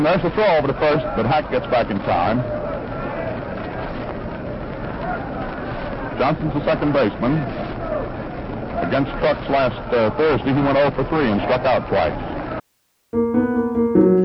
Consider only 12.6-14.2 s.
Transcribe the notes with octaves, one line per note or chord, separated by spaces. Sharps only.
A#3
B3
A#3
A#3
F#3